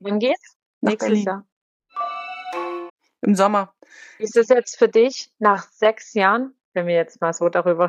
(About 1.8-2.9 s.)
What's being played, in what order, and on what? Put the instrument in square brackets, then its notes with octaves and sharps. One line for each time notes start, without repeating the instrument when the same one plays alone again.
[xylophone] F5 D6 [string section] F#5 E6
[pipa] F3 [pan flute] F4 [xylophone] C#6 D#6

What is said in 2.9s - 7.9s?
Im Sommer. Wie ist es jetzt für dich nach sechs Jahren wenn wir jetzt mal so darüber